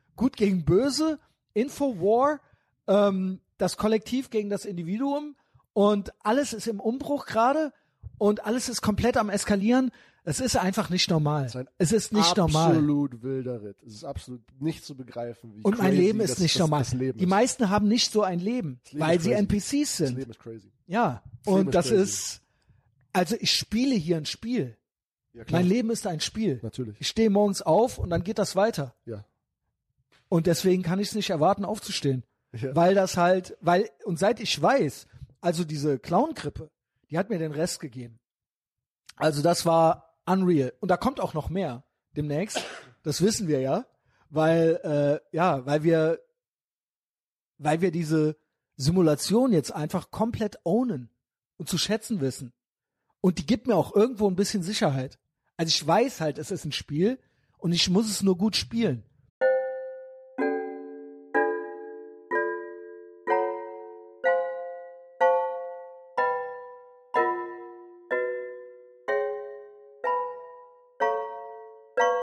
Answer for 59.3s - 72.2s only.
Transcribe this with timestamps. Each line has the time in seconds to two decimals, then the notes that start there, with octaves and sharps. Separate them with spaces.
59.41 C5 D#5 G5
60.38 C#4 F#4 A4 D5 G5
61.34 D4 F4 A4 D5
62.31 F4 A4 D5
63.27 F4 A4 C#5 F#5 A#5
64.24 C5 F5 G#5 C6
65.21 C5 F5 A5 C#6
66.18 B4 D#5 G5 B5
67.14 F4 A#4 D#5 F#5 B5
68.11 F#4 B4 D#5
69.08 G#4 C#5 E5 G5 C6
70.04 B4 E5 G#5 B5
71.00 A4 C#5 F5 A#5 C#6
71.97 B4 D5 F5 A#5 C#6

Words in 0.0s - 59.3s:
gut gegen böse, Infowar, ähm, das Kollektiv gegen das Individuum und alles ist im Umbruch gerade und alles ist komplett am eskalieren. Es ist einfach nicht normal. ist ein Es ist nicht normal. Absolut wilder Ritt. Es ist absolut nicht zu begreifen. Wie Und mein Leben ist das, nicht das, normal. Das Leben die ist. meisten haben nicht so ein Leben, Leben weil ist sie. NPCs Das sind. Leben ist crazy. Ja. Und ist das crazy. ist, also ich spiele hier ein Spiel. Ja. Mein Leben ist ein Spiel. Natürlich. Ich stehe morgens auf und dann geht das weiter. Ja. Und deswegen kann ich es nicht erwarten, aufzustehen. Ja. Weil das halt, weil, und seit ich weiß, also diese Clown-Grippe, die hat mir den Rest gegeben. Also das war unreal. Und da kommt auch noch mehr demnächst. Das wissen wir ja. Weil, äh, ja, weil wir, weil wir diese Simulation jetzt einfach komplett ownen und zu schätzen wissen. Und die gibt mir auch irgendwo ein bisschen Sicherheit. Also ich weiß halt, es ist ein Spiel und ich muss es nur gut spielen.